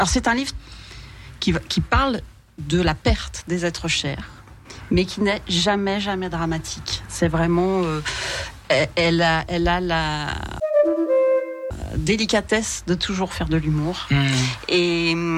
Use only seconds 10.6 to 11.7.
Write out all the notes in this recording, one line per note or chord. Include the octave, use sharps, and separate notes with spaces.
D#5
D5
E4
E4
C5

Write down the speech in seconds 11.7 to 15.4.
délicatesse de toujours faire de l'humour. Hmm. Et,